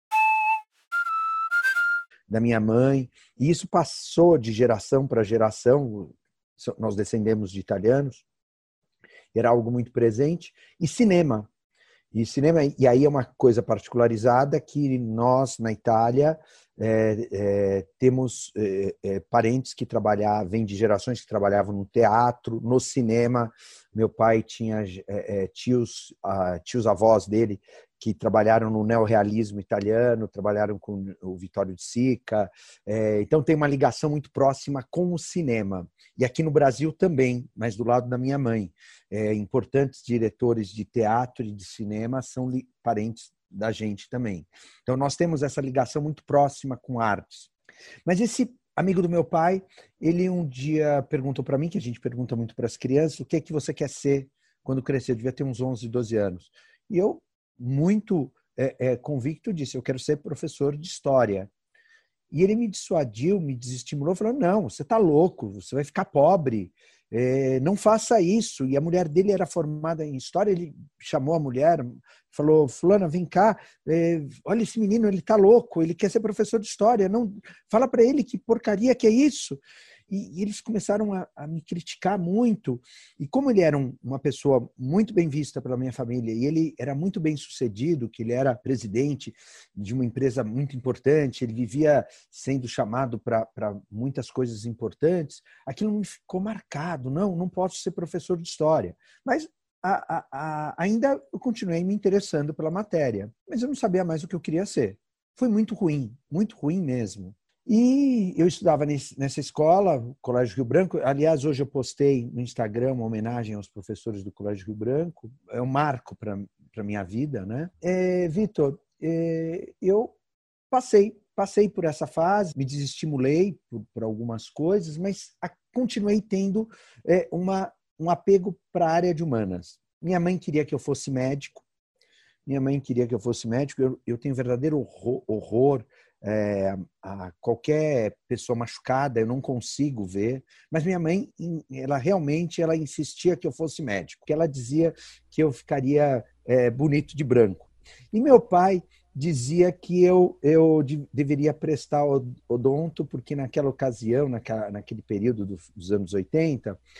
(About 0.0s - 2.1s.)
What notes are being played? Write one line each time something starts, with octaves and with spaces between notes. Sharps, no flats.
A5
F6
F6
E6
F6
G6
F6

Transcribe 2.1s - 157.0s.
da minha mãe, e isso passou de geração para geração. Nós descendemos de italianos, era algo muito presente, e cinema. E cinema, e aí é uma coisa particularizada que nós na Itália é, é, temos é, é parentes que trabalhavam, vêm de gerações que trabalhavam no teatro, no cinema. Meu pai tinha é, é, tios, tios avós dele que trabalharam no neorrealismo italiano, trabalharam com o Vittorio de Sica. É, então tem uma ligação muito próxima com o cinema. E aqui no Brasil também, mas do lado da minha mãe. É, importantes diretores de teatro e de cinema são parentes da gente também. Então nós temos essa ligação muito próxima com artes. Mas esse amigo do meu pai, ele um dia perguntou para mim, que a gente pergunta muito para as crianças, o que é que você quer ser quando crescer? Eu devia ter uns 11, 12 anos. E eu muito é, é, convicto disse: Eu quero ser professor de história. E ele me dissuadiu, me desestimulou, falou: Não, você está louco, você vai ficar pobre, é, não faça isso. E a mulher dele era formada em história, ele chamou a mulher, falou: Fulana, vem cá, é, olha esse menino, ele está louco, ele quer ser professor de história, não fala para ele que porcaria que é isso. E, e eles começaram a, a, me criticar muito. E como ele era um, uma pessoa muito bem vista pela minha família e ele era muito bem sucedido, que ele era presidente de uma empresa muito importante, ele vivia sendo chamado para muitas coisas importantes, aquilo me ficou marcado. Não, não posso ser professor de história. Mas a, a, a, ainda eu continuei me interessando pela matéria, mas eu não sabia mais o que eu queria ser. Foi muito ruim, muito ruim mesmo. E eu estudava nessa escola, Colégio Rio Branco. Aliás, hoje eu postei no Instagram uma homenagem aos professores do Colégio Rio Branco. É um marco para a minha vida, né? É, Vitor, é, eu passei passei por essa fase, me desestimulei por, por algumas coisas, mas a, continuei tendo é, uma, um apego para a área de humanas. Minha mãe queria que eu fosse médico. Minha mãe queria que eu fosse médico. Eu, eu tenho verdadeiro horror, horror é, a qualquer pessoa machucada, eu não consigo ver. Mas minha mãe, ela realmente, ela insistia que eu fosse médico, que ela dizia que eu ficaria é, bonito de branco. E meu pai dizia que eu, eu de, deveria prestar odonto, porque naquela ocasião, naquela, naquele período dos anos 80,